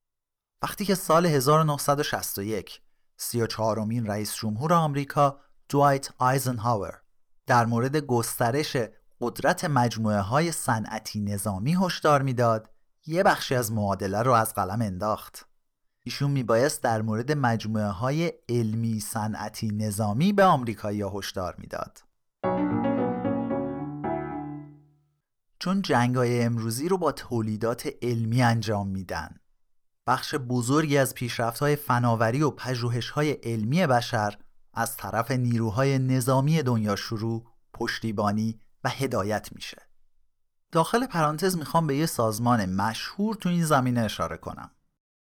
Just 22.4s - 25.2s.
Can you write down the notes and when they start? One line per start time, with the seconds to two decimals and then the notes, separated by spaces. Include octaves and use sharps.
22.44 B1 C#5
22.57 D4
22.71 A#2
22.84 C#4
22.97 B1 B3
23.24 A#2 C#4
23.50 D2 C#4
23.78 D3
24.04 D2 E4
24.30 D3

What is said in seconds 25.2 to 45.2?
چون جنگ های امروزی رو با تولیدات علمی انجام میدن. بخش بزرگی از پیشرفت های فناوری و پژوهش های علمی بشر از طرف نیروهای نظامی دنیا شروع پشتیبانی و هدایت میشه. داخل پرانتز می‌خوام به یه سازمان مشهور تو این زمینه اشاره کنم.